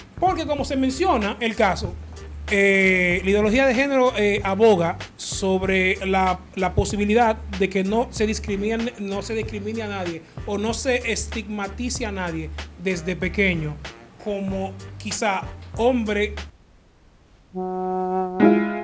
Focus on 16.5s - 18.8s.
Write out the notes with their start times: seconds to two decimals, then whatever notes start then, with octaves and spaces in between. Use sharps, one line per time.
17.53 F#3
18.40 G#3 E4 F4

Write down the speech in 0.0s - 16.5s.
Porque como se menciona el caso, eh, la ideología de género eh, aboga sobre la, la posibilidad de que no se, discrimine, no se discrimine a nadie o no se estigmatice a nadie desde pequeño como quizá hombre